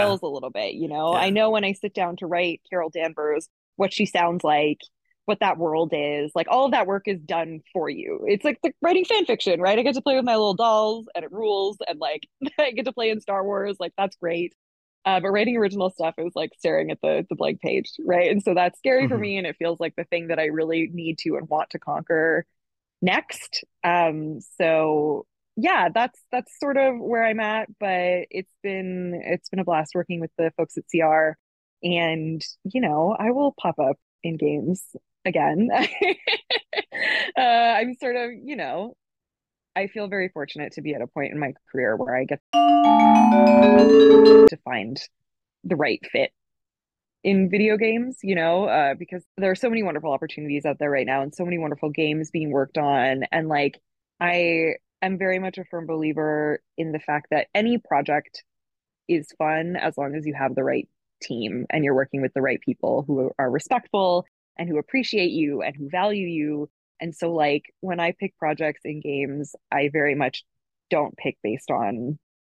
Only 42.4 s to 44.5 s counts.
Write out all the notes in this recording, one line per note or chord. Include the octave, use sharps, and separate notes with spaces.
D4 F5
D4
A3 G#5
A3 G#5
B3 F#5
F#4 D5
B3 D5
B3 G#4
C#4 A4
C#4 A4
G#4
A3 G#4
C#4 A4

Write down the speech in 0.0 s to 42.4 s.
rails a little bit, you know. Yeah. I know when I sit down to write Carol Danvers, what she sounds like, what that world is. Like all of that work is done for you. It's like, like writing fan fiction, right? I get to play with my little dolls and it rules and like I get to play in Star Wars, like that's great. Uh, but writing original stuff is like staring at the the blank page, right? And so that's scary for Mhm. me and it feels like the thing that I really need to and want to conquer next. Um so yeah, that's that's sort of where I'm at, but it's been it's been a blast working with the folks at CR and you know, I will pop up in games again. uh, I'm sort of, you know, I feel very fortunate to be at a point in my career where I get